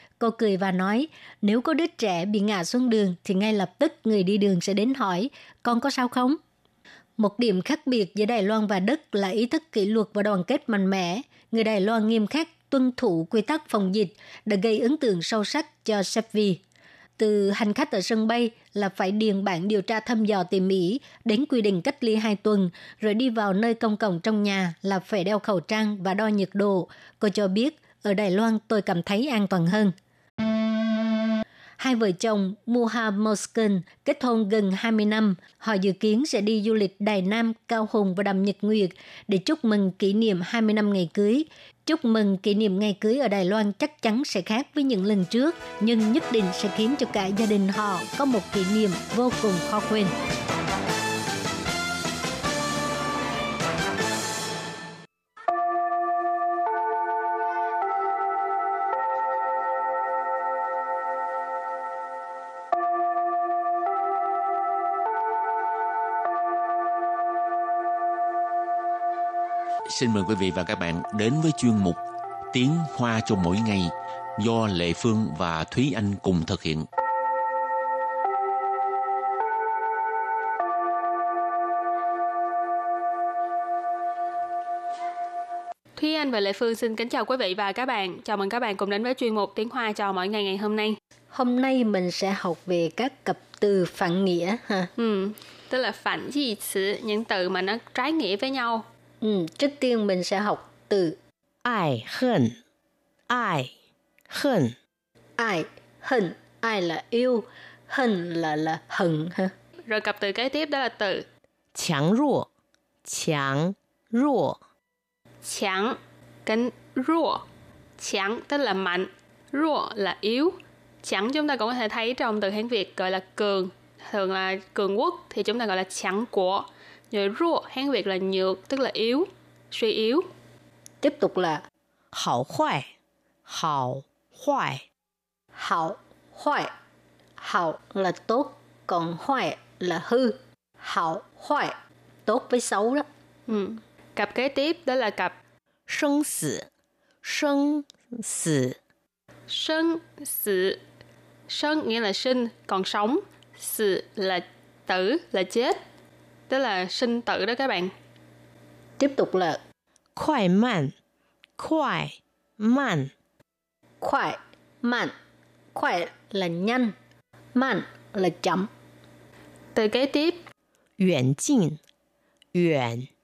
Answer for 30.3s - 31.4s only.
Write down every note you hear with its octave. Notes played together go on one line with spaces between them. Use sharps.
A3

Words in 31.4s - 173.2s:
Hai vợ chồng Muha Moskin kết hôn gần 20 năm. Họ dự kiến sẽ đi du lịch Đài Nam, Cao Hùng và Đầm Nhật Nguyệt để chúc mừng kỷ niệm 20 năm ngày cưới. Chúc mừng kỷ niệm ngày cưới ở Đài Loan chắc chắn sẽ khác với những lần trước, nhưng nhất định sẽ khiến cho cả gia đình họ có một kỷ niệm vô cùng khó quên. Xin mời quý vị và các bạn đến với chuyên mục Tiếng Hoa cho mỗi ngày do Lệ Phương và Thúy Anh cùng thực hiện. Thúy Anh và Lệ Phương xin kính chào quý vị và các bạn. Chào mừng các bạn cùng đến với chuyên mục Tiếng Hoa cho mỗi ngày ngày hôm nay. Hôm nay mình sẽ học về các cặp từ phản nghĩa ha. Ừ, tức là phản gì 词, những từ mà nó trái nghĩa với nhau. Ừ, trước tiên mình sẽ học từ ai hận. Ai hận. Ai hận. Ai là yêu, hận là là hận ha. Rồi cặp từ kế tiếp đó là từ chẳng rùa. Chẳng rùa. Chẳng cánh rùa. Chẳng tức là mạnh, rùa là yếu. Chẳng chúng ta cũng có thể thấy trong từ Hán Việt gọi là cường. Thường là cường quốc thì chúng ta gọi là chẳng của rồi rua hán việt là nhược tức là yếu suy yếu. Tiếp tục là hảo hoài hảo hoài. Hảo hoài hảo là tốt còn hoài là hư. Hảo hoài tốt với xấu đó. Ừ. cặp kế tiếp đó là cặp sinh tử sinh tử sinh tử sinh nghĩa là sinh còn sống. Tử là tử là chết tức là sinh tử đó các bạn. Tiếp tục là khoai man, khoai man. Khoai man, khoai là nhanh, man là chậm. Từ kế tiếp, yuan jin, yuan